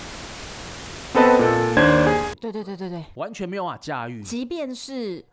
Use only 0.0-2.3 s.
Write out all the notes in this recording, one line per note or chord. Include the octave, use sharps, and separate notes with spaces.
B3 C4 A4 B4 D#5 A5
A#2 A4
D#2 D4 C5 G#6
G#4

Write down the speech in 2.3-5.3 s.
对对对对对，完全没有办法驾驭。即便是。